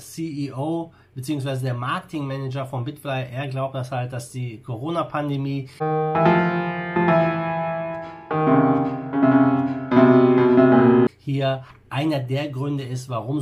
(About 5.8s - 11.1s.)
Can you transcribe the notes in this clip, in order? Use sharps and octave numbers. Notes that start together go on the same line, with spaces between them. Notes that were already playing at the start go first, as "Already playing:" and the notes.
Already playing: D#3
E3
F3
F3
E3
D#3
C3
C#3
C#3
C3
C#3
B2
C3
B2
C3
A#2
B2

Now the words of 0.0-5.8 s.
CEO beziehungsweise der Marketingmanager von Bitfly, er glaubt das halt, dass die Corona-Pandemie